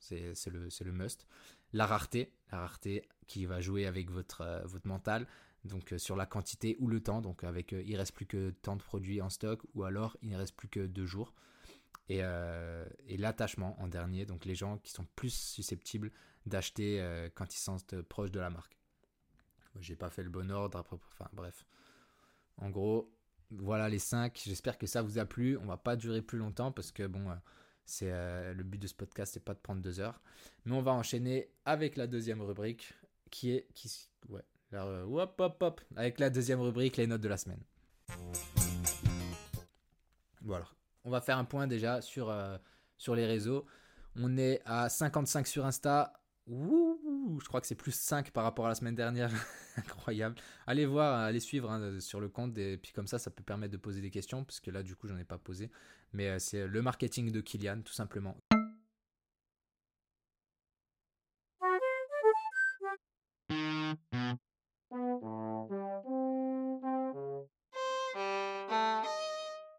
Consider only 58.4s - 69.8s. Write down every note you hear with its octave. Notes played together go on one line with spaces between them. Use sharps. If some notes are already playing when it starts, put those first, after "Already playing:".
A3 D#5 E6 C7
F#4
C5
D5
A4
A5
G6
G4
D#3
B2
B3
A2
G3
C4
C4
C#3
C5
G3
A3
D#5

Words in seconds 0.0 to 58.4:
C'est le, must. La rareté, la rareté qui va jouer avec votre, euh, votre mental. Donc sur la quantité ou le temps. Donc avec il reste plus que tant de produits en stock ou alors il ne reste plus que deux jours. Et, et l'attachement en dernier, donc les gens qui sont plus susceptibles d'acheter quand ils sont proches de la marque. J'ai pas fait le bon ordre. Enfin bref. En gros, voilà les 5. J'espère que ça vous a plu. On va pas durer plus longtemps parce que bon, euh, c'est euh, le but de ce podcast, c'est pas de prendre deux heures. Mais on va enchaîner avec la deuxième rubrique qui est qui ouais. Euh, hop hop hop avec la deuxième rubrique les notes de la semaine. Voilà. On va faire un point déjà sur, sur les réseaux. On est à 55 sur Insta, Ouh, je crois que c'est plus 5 par rapport à la semaine dernière? Incroyable. Allez voir, allez suivre hein, sur le compte. Et puis comme ça, ça peut permettre de poser des questions. Parce que là, du coup, j'en ai pas posé. Mais euh, c'est le marketing de Kylian, tout simplement.